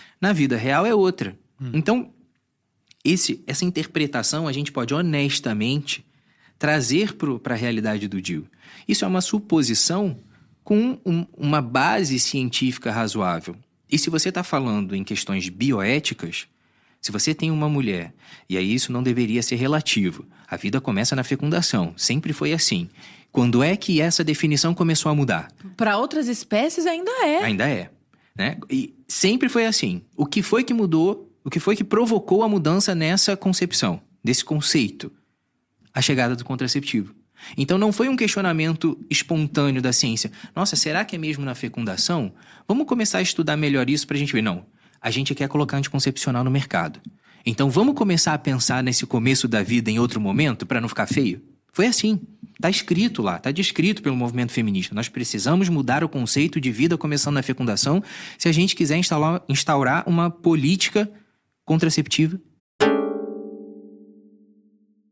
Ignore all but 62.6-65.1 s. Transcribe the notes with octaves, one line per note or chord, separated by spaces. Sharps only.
G#3 A3 C#4 D4 G4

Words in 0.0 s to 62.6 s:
na vida real é outra. Hum. Então, esse, essa interpretação a gente pode honestamente trazer para a realidade do DIL. Isso é uma suposição com um, uma base científica razoável. E se você está falando em questões bioéticas, se você tem uma mulher, e aí isso não deveria ser relativo, a vida começa na fecundação, sempre foi assim. Quando é que essa definição começou a mudar? Para outras espécies ainda é. Ainda é. Né? E sempre foi assim. O que foi que mudou? O que foi que provocou a mudança nessa concepção, desse conceito? A chegada do contraceptivo. Então não foi um questionamento espontâneo da ciência. Nossa, será que é mesmo na fecundação? Vamos começar a estudar melhor isso para a gente ver. Não a gente quer colocar anticoncepcional no mercado. Então vamos começar a pensar nesse começo da vida em outro momento para não ficar feio? Foi assim. Está escrito lá, está descrito pelo movimento feminista. Nós precisamos mudar o conceito de vida começando na fecundação se a gente quiser instaurar, instaurar uma política contraceptiva